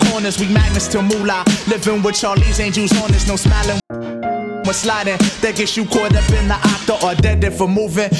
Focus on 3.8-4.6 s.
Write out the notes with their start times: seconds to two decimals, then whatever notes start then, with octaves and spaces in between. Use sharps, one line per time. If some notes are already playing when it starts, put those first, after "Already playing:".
3.90 A#2
4.06 A#2
4.23 G#3 F5
4.40 G#3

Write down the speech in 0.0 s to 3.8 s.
corners. We magnets to moolah. Living with Charlie's angels on us, no smiling